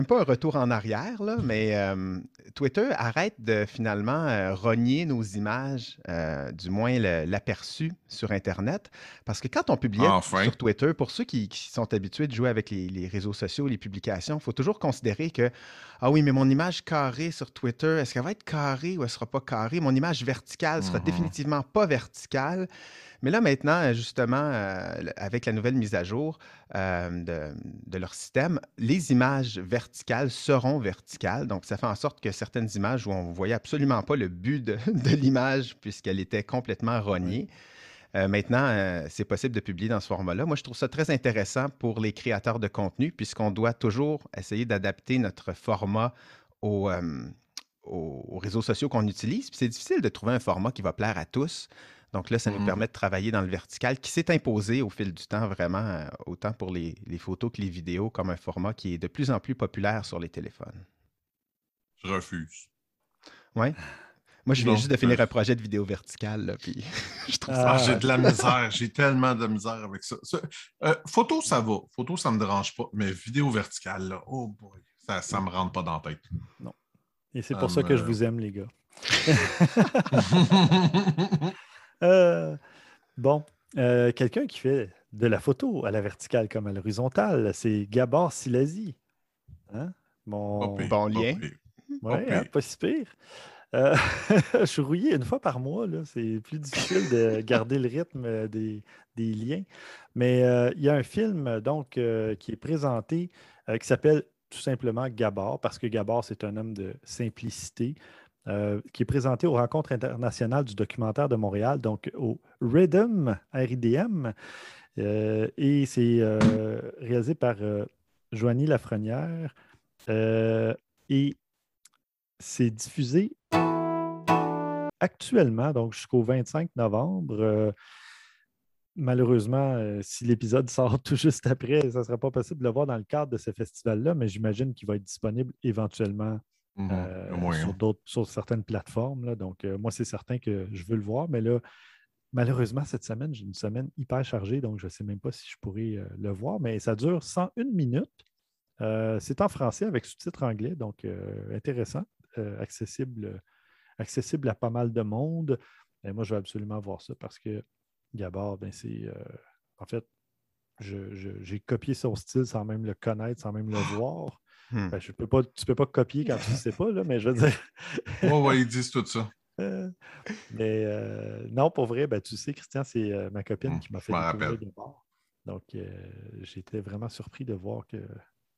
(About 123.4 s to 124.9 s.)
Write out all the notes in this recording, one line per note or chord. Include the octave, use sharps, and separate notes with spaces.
E3 B3 E4 F#4 A4
E3 B3 D4 F#4 A4